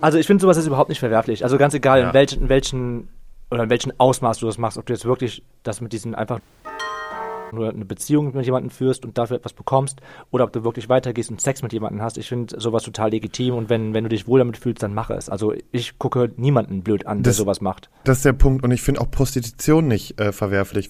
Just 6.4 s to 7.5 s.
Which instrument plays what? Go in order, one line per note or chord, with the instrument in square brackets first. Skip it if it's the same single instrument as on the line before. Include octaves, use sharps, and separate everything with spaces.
[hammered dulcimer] G4 A4 D#5
[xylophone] C6 F6 A#6
[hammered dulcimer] F#3 A3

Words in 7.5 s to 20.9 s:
nur eine Beziehung mit jemandem führst und dafür etwas bekommst oder ob du wirklich weitergehst und Sex mit jemandem hast. Ich finde sowas total legitim und wenn, wenn du dich wohl damit fühlst, dann mach es. Also ich gucke niemanden blöd an, der Das- sowas macht. Das ist der Punkt. Und ich finde auch Prostitution nicht äh, verwerflich.